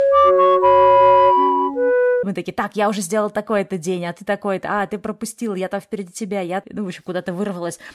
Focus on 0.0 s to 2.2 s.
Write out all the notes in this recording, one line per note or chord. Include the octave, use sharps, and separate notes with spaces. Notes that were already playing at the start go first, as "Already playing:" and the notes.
Already playing: C#5
D6
F#4
C#6
C#5 B5
F#4
C#4
B4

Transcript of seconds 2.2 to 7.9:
Мы такие, так, я уже сделал такой-то день, а ты такой-то, а, ты пропустил, я там впереди тебя, я, ну, в куда-то вырвалась.